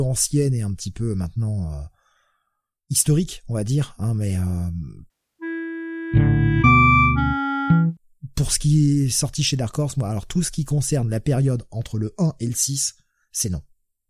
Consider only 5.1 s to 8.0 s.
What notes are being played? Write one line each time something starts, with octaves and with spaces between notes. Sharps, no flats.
E4
A#1 A2 D3
D2 B2 B3 D6
C#4
E3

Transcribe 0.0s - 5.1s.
ancienne et un petit peu maintenant euh, historique on va dire hein, mais euh,